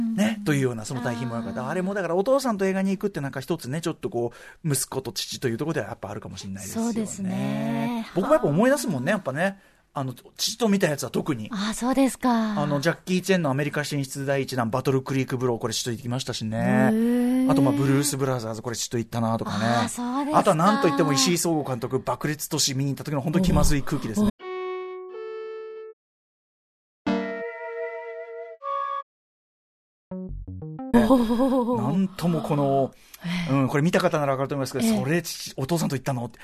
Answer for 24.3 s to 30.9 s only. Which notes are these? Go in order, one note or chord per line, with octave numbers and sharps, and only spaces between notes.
F#4
A4
G3 A#3 D4 A#4 E5
C#5 C#6 D6
F#3
F#1
F#2
D#3
C4